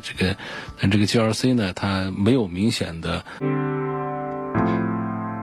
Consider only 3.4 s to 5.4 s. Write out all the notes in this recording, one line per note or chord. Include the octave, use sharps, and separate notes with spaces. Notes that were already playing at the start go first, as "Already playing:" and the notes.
Already playing: D3 G3 C4 G4
A2 F3 C4